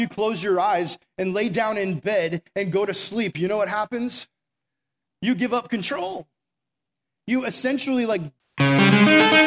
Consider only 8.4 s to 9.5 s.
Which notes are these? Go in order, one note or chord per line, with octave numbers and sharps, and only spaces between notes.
C#3
G3
G#3
D#4
A4
D#4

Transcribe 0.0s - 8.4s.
you close your eyes and lay down in bed and go to sleep, you know what happens? You give up control. You essentially like